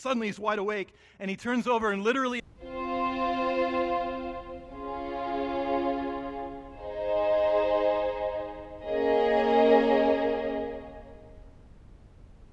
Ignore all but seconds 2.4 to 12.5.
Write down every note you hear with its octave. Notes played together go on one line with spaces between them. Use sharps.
C4 F4 C5
C#4 F4 G#4
D#4 G#4 C5
A#3 C#4 G#4 D#5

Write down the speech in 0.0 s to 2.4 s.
suddenly he's wide awake, and he turns over, and literally